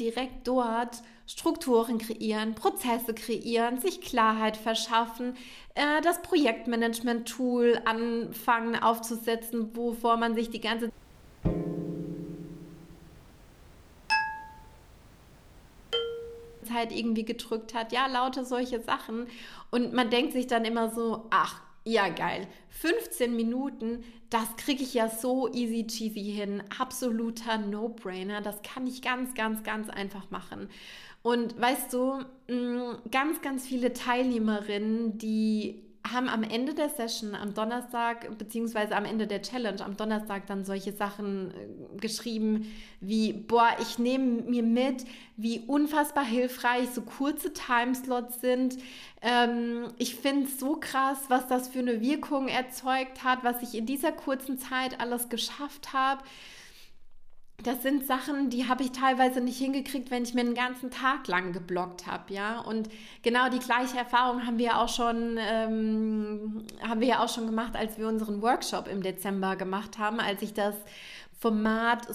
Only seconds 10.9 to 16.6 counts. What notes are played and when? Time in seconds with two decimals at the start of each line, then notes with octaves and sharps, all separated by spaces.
11.45 D3 E3 F3 G#3
14.10 A5 G#6
15.93 A#4